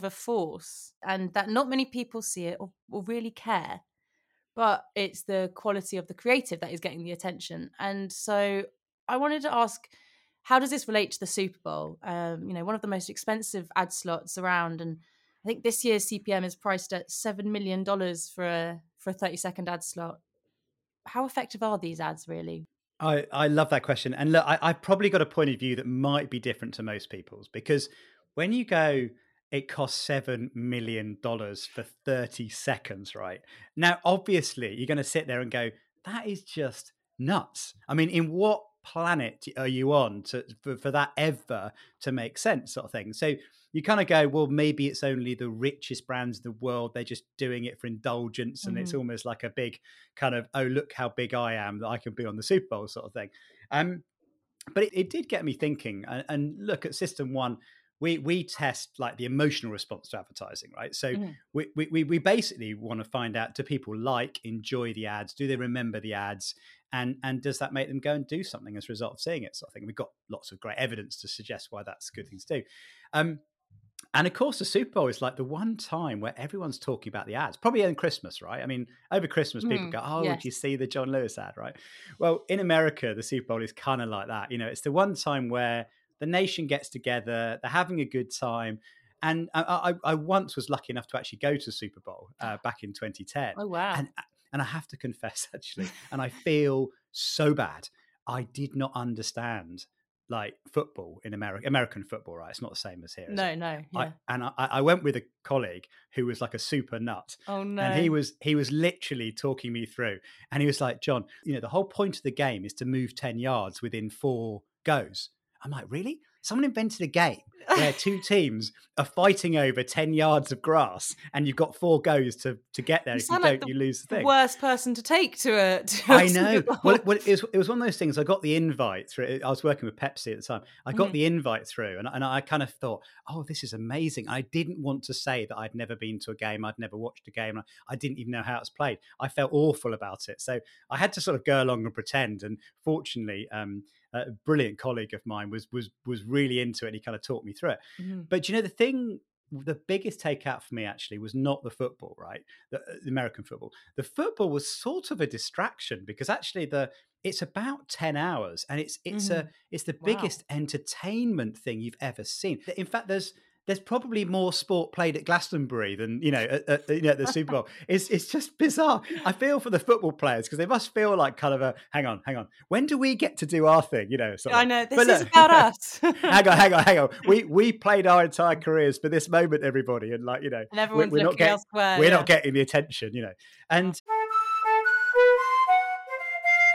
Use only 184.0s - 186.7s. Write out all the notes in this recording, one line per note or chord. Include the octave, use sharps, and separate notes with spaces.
A4
E6
A4
F#6
B4
C6
F#5
C5
F5
F5